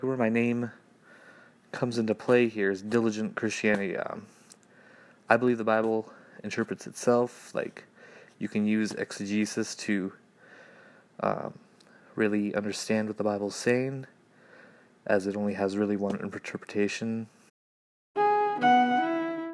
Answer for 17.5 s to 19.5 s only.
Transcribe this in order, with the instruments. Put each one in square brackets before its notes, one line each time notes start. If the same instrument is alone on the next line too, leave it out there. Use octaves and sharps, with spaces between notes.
[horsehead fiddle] G#4
B3 F#5
E4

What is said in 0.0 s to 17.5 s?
where my name comes into play here is diligent Christianity. Um, I believe the Bible interprets itself. Like you can use exegesis to um, really understand what the Bible's saying, as it only has really one interpretation